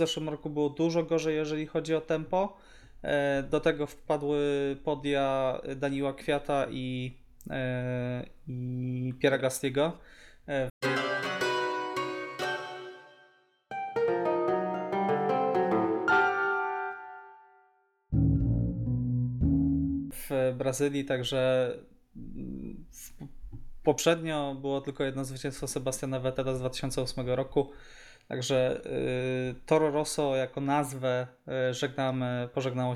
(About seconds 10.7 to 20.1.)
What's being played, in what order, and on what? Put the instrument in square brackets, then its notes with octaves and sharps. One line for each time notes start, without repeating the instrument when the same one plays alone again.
[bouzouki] B3 C#4 G4 C5
G4 D5 E5 F5
F#3 D#4 D5 F#5
D#4 F#4 B4
D#4 C#5
F#4 A4 D5 G5
[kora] G5
A#4
F3
D#4
F#3
F5
G3
D3
C4
F#3
A2
[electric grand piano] G4 F#5 A5 F6
[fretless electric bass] C#2 A2 D#3 C#4
A#1
B2
D#2 A#3 C#4